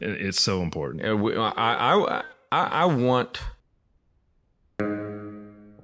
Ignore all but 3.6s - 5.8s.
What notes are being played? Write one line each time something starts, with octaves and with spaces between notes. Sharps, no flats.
G#2